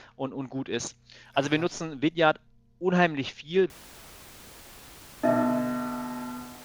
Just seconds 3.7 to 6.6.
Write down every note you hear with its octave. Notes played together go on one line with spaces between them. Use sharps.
B2 D3 D#5 E5